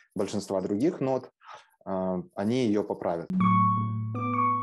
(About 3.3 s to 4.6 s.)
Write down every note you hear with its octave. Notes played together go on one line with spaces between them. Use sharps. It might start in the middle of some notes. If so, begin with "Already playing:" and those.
Already playing: F#3
A2 C#6
A2
B3 D6
C#6